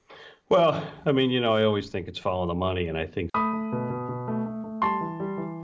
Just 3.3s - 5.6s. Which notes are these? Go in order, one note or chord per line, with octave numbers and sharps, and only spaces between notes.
A3 B5 D#6
A3
B2
B2
B2
A3
A3
A3
G3 A5 C6
E3
G3
E3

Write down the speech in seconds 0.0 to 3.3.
Well, I mean, you know, I always think it's following the money, and I think